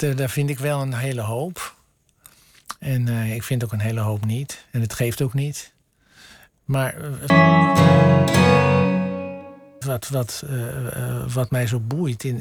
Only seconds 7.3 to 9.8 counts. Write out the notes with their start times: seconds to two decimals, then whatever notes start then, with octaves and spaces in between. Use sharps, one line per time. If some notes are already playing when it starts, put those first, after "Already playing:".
Already playing: F#2 E3 C#4 E5
7.75 F#2 C#3 E3 C#4
8.28 E4
8.34 F#2 C#3 F#3 B3 C#4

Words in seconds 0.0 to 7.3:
eh, daar vind ik wel een hele hoop. En eh, ik vind ook een hele hoop niet. En het geeft ook niet. Maar eh,